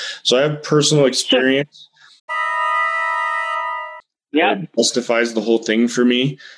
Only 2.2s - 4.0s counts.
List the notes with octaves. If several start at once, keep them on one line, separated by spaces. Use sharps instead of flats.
D#5 E5 A#5 B5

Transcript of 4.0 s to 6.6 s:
Yeah. justifies the whole thing for me.